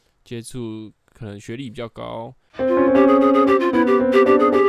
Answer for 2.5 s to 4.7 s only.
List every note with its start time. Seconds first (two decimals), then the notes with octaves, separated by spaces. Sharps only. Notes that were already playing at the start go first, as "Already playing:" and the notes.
2.59 C4
2.68 F4
2.77 C#4
2.88 C4
2.95 C#4 G4
3.08 G#4
3.21 G#4
3.34 G#4
3.47 C4 G4
3.60 F4
3.73 B3 E4
3.87 G4
4.00 C4
4.13 G4
4.26 D4 G4
4.39 G#4
4.52 G4 G#4